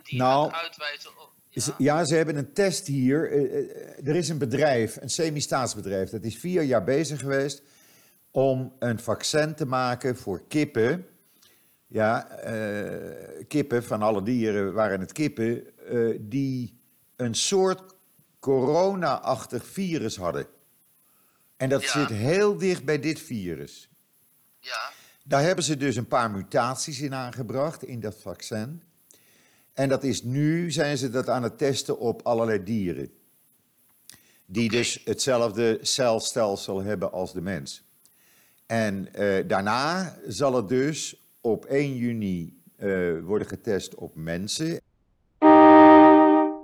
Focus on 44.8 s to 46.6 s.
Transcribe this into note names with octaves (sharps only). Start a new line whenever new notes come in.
D#4 G4